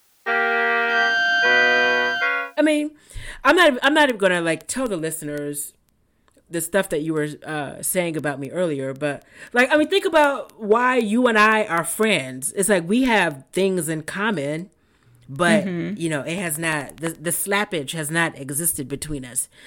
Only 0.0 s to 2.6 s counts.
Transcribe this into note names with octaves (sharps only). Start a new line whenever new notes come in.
A#3 G4
F5 G6
B2 B4
C#4 B4 F5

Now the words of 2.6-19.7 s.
I mean, I'm not. I'm not even gonna like tell the listeners the stuff that you were uh, saying about me earlier, but like, I mean, think about why you and I are friends. It's like we have things in common, but mm-hmm. you know, it has not the the slappage has not existed between us.